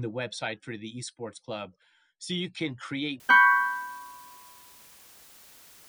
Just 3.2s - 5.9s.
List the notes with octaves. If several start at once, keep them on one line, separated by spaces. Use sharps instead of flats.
B5 C#6 F#6 G6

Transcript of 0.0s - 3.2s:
the website for the esports club so you can create